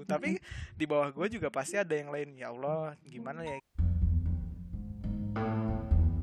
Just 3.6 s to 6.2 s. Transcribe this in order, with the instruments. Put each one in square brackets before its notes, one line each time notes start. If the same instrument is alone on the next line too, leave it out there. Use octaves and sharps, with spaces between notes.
[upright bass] F2
E2
F2
G#2
G#2
A2
E2
E2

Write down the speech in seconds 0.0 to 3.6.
Tapi di bawah gue juga pasti ada yang lain. Ya Allah gimana ya?